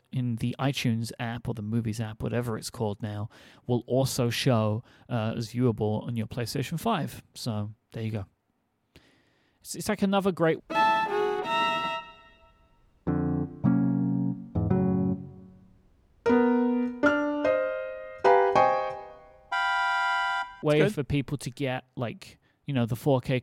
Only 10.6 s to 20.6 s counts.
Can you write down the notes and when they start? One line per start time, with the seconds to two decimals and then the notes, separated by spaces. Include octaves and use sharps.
10.71 E5 A5
11.10 F#4 G#4
11.46 E5 A#5
13.07 F2 D3
13.64 C3 F#3 A#3 C#4
14.55 E2 G#2
14.70 F#2 A2 C#3 F#3
16.26 B3 A#4
17.03 D4 F6
17.44 C5 D#5
18.24 G4 B4 F5 G#5 A#5
18.55 C5 D#5 G5 G#5 C#6
19.52 F5 G5 B5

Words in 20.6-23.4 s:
way for people to get like you know the 4K